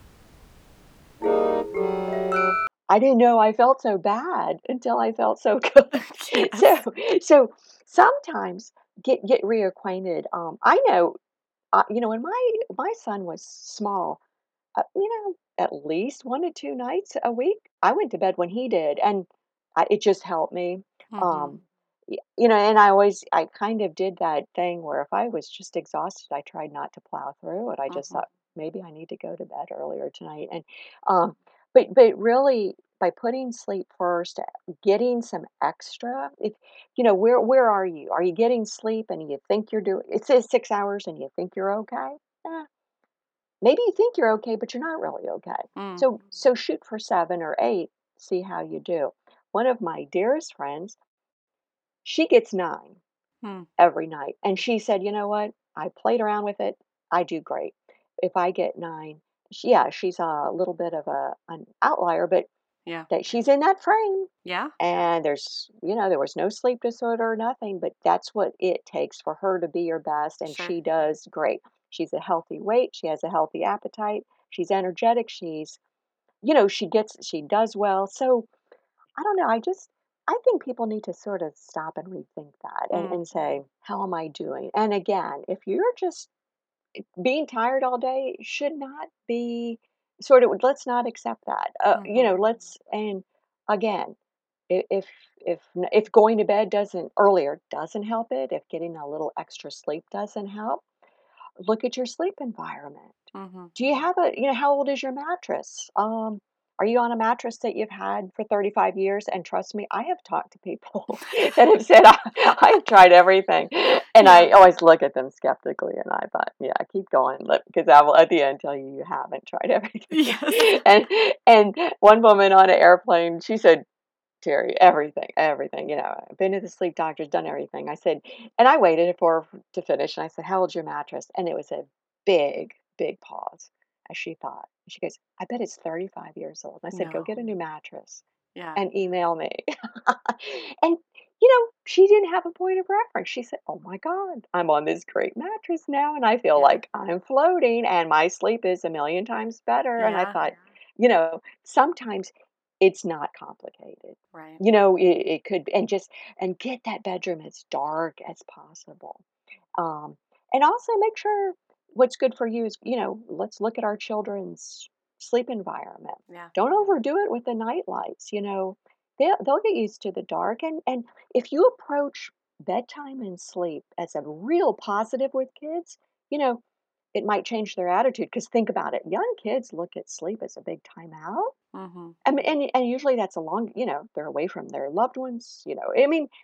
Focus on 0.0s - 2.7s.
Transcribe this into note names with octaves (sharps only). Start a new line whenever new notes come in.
G3 A#3 D#4 E4 G#4 C5
F#3 G3 G4 A4
D#5 E5
E6 F#6 D7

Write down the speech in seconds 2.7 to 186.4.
I didn't know I felt so bad until I felt so good. Yes. So so sometimes get get reacquainted. Um, I know uh, you know, when my my son was small, uh, you know, at least one to two nights a week, I went to bed when he did, and I, it just helped me. Mhm. Um, you know, and I always, I kind of did that thing where if I was just exhausted, I tried not to plow through it. I just Mhm. thought maybe I need to go to bed earlier tonight, and um, but but really by putting sleep first, getting some extra. If you know where where are you? Are you getting sleep and you think you're doing? It says six hours and you think you're okay. Eh, maybe you think you're okay, but you're not really okay. Mm. So so shoot for seven or eight. See how you do. One of my dearest friends, she gets nine Hmm. every night, and she said, you know what? I played around with it. I do great. If I get nine, yeah, she's a little bit of a an outlier, but Yeah. that she's in that frame Yeah. and there's you know there was no sleep disorder or nothing but that's what it takes for her to be her best and Sure. she does great she's a healthy weight she has a healthy appetite she's energetic she's you know she gets she does well so i don't know i just i think people need to sort of stop and rethink that and, Mm. and say how am i doing and again if you're just being tired all day should not be sort of let's not accept that uh, you Mhm. know let's and again i- if if if going to bed doesn't earlier doesn't help it if getting a little extra sleep doesn't help look at your sleep environment Mhm. do you have a you know how old is your mattress um are you on a mattress that you've had for 35 years and trust me i have talked to people that have said I, i've tried everything and i always look at them skeptically and i thought yeah keep going because i will at the end tell you you haven't tried everything Yes. and and one woman on an airplane she said Terry, everything, everything. You know, I've been to the sleep doctors, done everything. I said, and I waited for her to finish, and I said, "How old's your mattress?" And it was a big, big pause, as she thought. She goes, "I bet it's 35 years old." And I said, "Go get a new mattress Yeah. and email me." and you know, she didn't have a point of reference. She said, "Oh my God, I'm on this great mattress now, and I feel Yeah. like I'm floating, and my sleep is a million times better." And I thought, you know, sometimes it's not complicated Right. you know it, it could and just and get that bedroom as dark as possible um and also make sure what's good for you is you know let's look at our children's sleep environment Yeah. don't overdo it with the night lights you know they'll, they'll get used to the dark and and if you approach bedtime and sleep as a real positive with kids you know it might change their attitude because think about it young kids look at sleep as a big time out Mhm. I mean, and and usually that's a long, you know, they're away from their loved ones, you know. I mean,